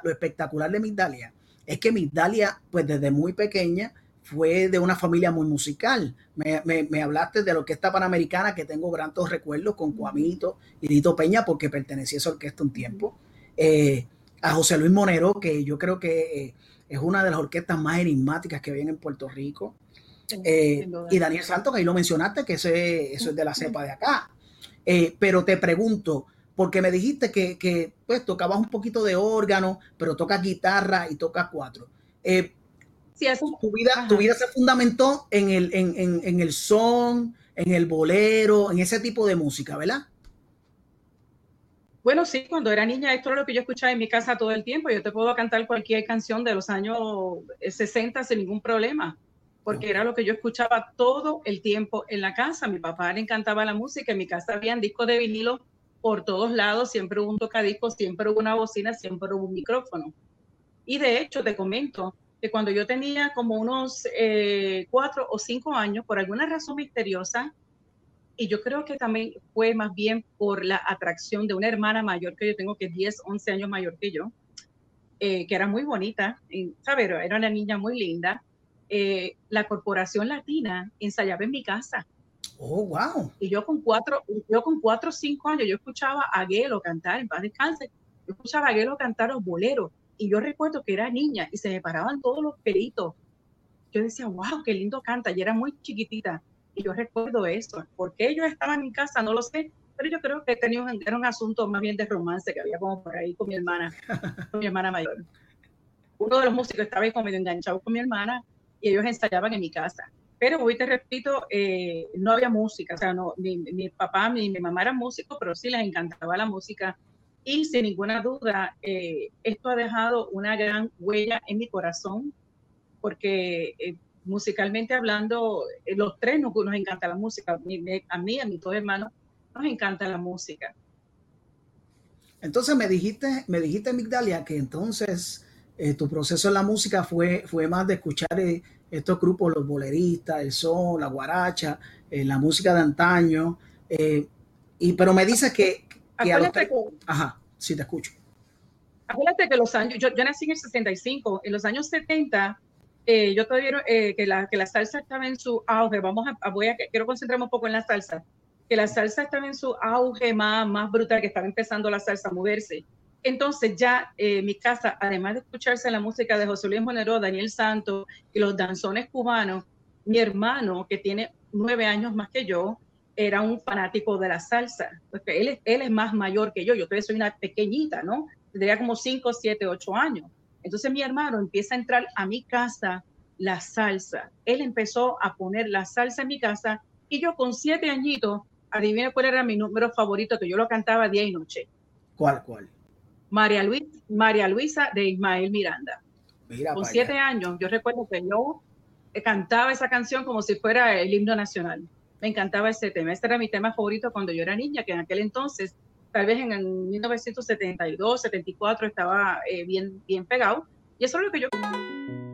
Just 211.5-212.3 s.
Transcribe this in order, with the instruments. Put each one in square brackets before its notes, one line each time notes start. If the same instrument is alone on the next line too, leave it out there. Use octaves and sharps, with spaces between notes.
[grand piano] G#3 [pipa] B4
[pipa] G#4
[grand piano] F#4 [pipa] B4
[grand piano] C#4
B2